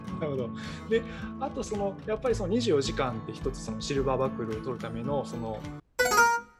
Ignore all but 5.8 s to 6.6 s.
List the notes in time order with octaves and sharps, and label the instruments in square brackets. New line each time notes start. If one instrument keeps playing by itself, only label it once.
[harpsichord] B4
F#5
G#4
A#4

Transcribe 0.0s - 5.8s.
なるほど。で、あとそのやっぱりその24時間って一つそのシルバーバックルを取るためのその